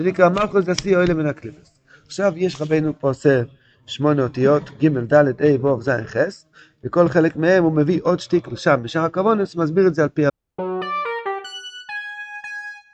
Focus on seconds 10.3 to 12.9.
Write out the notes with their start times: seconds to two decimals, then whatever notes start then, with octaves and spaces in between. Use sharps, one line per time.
10.58 F#3
10.82 D5
11.05 A#4
11.25 G4
11.44 F#6
11.89 G#5
12.44 G#5